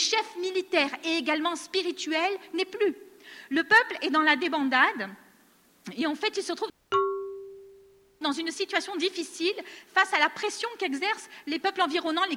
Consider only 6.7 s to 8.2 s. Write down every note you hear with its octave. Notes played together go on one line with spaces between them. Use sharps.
G4 C#6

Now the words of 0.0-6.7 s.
chef militaire et également spirituel n'est plus. Le peuple est dans la débandade. Et en fait, il se trouve